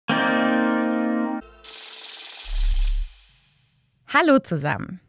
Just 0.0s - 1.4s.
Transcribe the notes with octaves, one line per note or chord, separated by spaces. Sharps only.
A#3 C4 D#4 D5